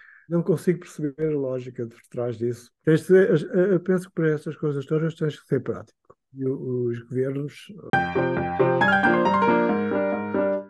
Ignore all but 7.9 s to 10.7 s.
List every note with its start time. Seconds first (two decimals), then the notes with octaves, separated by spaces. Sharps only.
7.93 F2 G5 G6
8.15 C3 F3 C4
8.37 F2
8.59 C3 F3 C4
8.81 G2 G#5 G#6
8.88 F6
8.92 G5 G6
9.03 F3 A#3 D4 G5 G6
9.14 C5 C6
9.25 G2 A#5
9.34 C6
9.42 A#4 A#5
9.47 F3 A#3 D4
9.69 G#2
9.91 G3 D4
10.12 G#2
10.34 G3 D4